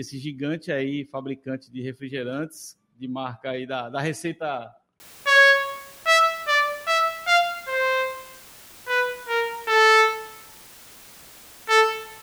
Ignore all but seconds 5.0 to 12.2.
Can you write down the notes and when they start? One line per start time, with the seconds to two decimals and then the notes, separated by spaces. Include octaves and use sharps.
5.27 C#5
6.07 E5
6.47 D5
6.87 E5
7.27 F5
7.68 C5
8.88 B4
9.28 A#4
9.68 A4
11.69 A4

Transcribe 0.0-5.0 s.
esse gigante aí, fabricante de refrigerantes, de marca aí da, da receita,